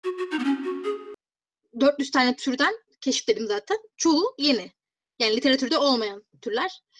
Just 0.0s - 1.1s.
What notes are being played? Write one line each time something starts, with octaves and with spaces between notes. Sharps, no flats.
F#4
F#4
D#4
B3
C#4
F#4
G#4